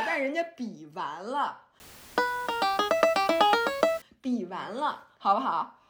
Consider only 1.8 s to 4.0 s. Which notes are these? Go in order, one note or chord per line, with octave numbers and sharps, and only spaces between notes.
B4
A#4
G4
G#4
E5
E5
G4
E4
G#4
A#4
C#5
E5